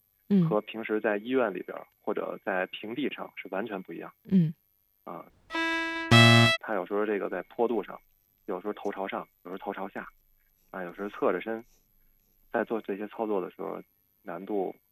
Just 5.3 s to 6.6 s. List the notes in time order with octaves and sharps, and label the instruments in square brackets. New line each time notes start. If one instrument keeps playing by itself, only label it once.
[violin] E4
[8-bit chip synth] A#2 [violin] E5